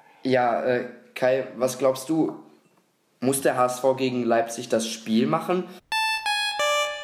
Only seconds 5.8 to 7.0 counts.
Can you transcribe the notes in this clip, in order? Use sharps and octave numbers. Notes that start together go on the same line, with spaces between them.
A5
G#5
D5